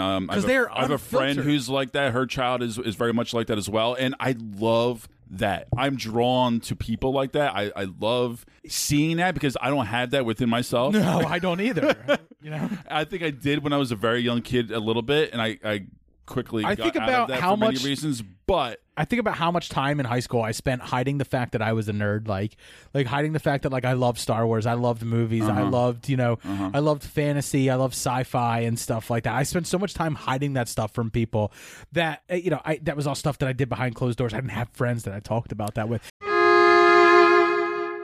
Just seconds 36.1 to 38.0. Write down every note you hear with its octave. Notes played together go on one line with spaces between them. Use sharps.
F4 G#4